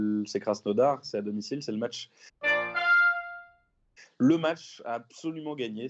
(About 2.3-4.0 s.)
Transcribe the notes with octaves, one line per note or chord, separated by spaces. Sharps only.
A#2 F3 D5
F5